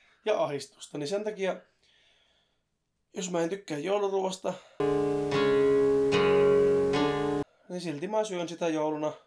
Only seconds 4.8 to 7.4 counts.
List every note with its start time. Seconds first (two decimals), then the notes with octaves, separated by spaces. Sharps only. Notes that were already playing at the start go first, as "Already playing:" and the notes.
Already playing: D3 G#3 D4
5.31 C#3 G#3 C#4
6.12 F#2 C#3 G#3
6.93 D3 G#3 D4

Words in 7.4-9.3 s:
niin silti mä syön sitä jouluna,